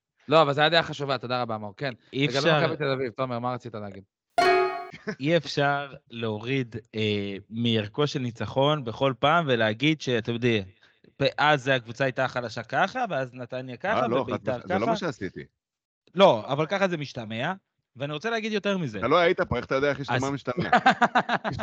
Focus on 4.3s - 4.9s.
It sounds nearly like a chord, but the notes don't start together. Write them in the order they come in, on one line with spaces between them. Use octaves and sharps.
F5 F#4 G#4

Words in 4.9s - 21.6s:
אי אפשר להוריד אה, מערכו של ניצחון בכל פעם ולהגיד שאתם יודעים, אז הקבוצה הייתה חלשה ככה, ואז נתניה ככה, אה, לא, וביתר חד- זה לא ככה. מה שעשיתי. לא, אבל ככה זה משתמע, ואני רוצה להגיד יותר מזה. אתה לא היית פה, איך אתה יודע איך השתמע אז- משתמע?